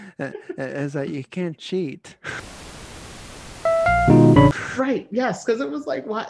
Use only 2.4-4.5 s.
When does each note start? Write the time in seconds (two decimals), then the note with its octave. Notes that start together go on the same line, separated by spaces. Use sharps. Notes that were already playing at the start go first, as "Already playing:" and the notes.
3.65 E5
3.86 A#1 F5
4.08 B2 D#3 G#3 D#4 F4 F#4
4.35 A1 C#3 D4 C#5 B5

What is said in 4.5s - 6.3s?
right. Yes, because it was like, why?